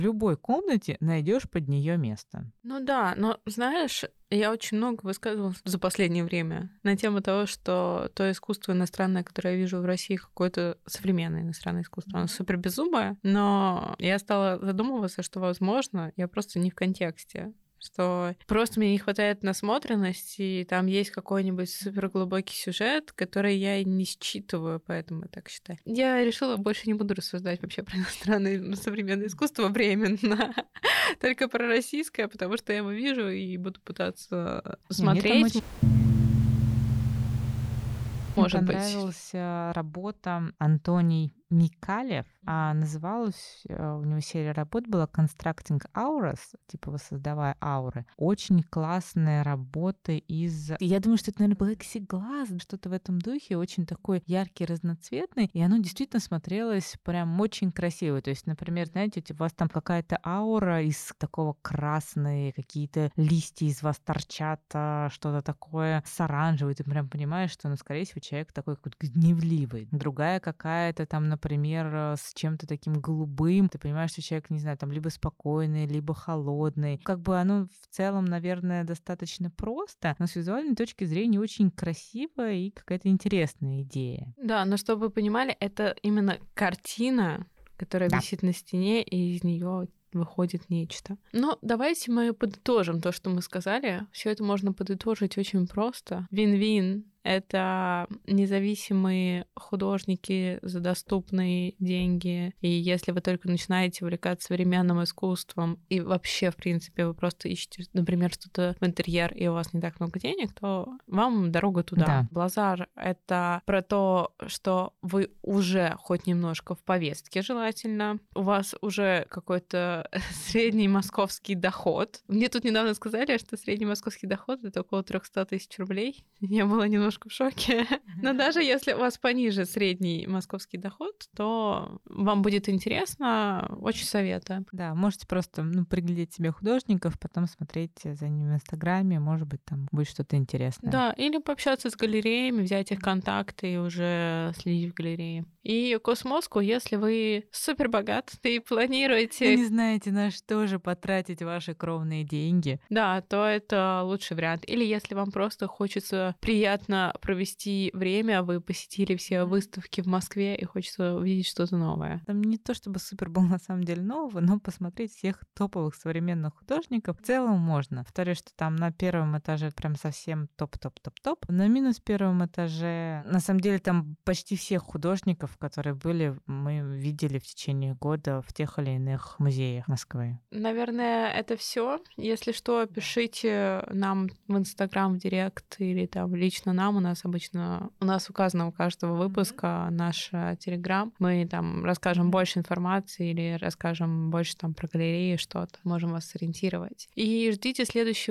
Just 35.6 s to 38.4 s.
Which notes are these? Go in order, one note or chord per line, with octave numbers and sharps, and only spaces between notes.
E1 C2 A2